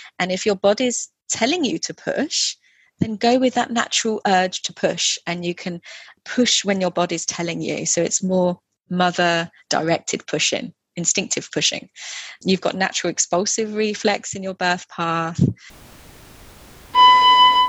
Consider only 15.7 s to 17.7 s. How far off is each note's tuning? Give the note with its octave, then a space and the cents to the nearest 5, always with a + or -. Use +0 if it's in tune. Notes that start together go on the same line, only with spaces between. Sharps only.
B5 +20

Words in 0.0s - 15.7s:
And if your body's telling you to push, then go with that natural urge to push and you can push when your body's telling you. So it's more mother directed pushing instinctive pushing. You've got natural expulsive reflex in your birth path.